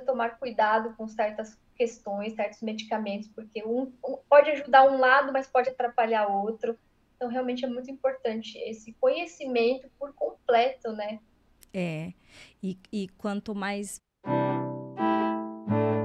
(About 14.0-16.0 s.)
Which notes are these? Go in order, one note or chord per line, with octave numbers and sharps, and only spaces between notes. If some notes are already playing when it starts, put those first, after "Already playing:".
C3 E3 G3 D4
A3 E4 G4
A2 A3 D4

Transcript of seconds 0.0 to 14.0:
tomar cuidado com certas questões, certos medicamentos, porque um, um pode ajudar um lado, mas pode atrapalhar outro. Então, realmente é muito importante esse conhecimento por completo, né? É. E, e quanto mais